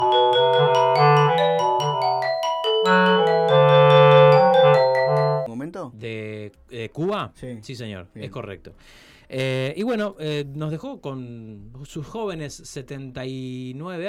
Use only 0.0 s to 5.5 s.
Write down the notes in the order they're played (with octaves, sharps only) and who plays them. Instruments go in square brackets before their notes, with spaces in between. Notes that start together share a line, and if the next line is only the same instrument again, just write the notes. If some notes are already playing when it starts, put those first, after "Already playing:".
Already playing: [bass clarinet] B2 [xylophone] B5
[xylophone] B4
[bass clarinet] C3 [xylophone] B4
[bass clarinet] D3 [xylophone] B4
[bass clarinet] C3
[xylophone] B5
[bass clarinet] D3 [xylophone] F#5
[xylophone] B5
[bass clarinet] E3
[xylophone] D5
[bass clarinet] B2 [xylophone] B5
[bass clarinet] D3 [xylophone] B5
[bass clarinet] C3
[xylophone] F#5
E5
B5
A4
[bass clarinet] F#3 [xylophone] E6
[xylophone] A4
[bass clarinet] E3
[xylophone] E5
[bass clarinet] D3 [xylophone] C5
[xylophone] C5
C5
C5
G5
[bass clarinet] F#3
[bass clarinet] E3 [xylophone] C5
[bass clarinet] D3
[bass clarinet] C3 [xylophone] E5
[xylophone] E5
[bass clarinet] D3
[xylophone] E5